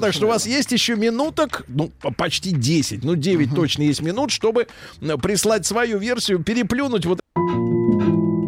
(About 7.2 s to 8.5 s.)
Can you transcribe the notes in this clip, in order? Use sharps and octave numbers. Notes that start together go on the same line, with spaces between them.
F3 B5
A#2
F3
G#2
E3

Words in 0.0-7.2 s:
так что у вас есть еще минуток, ну, по- почти 10, ну, 9 точно есть минут, чтобы прислать свою версию, переплюнуть вот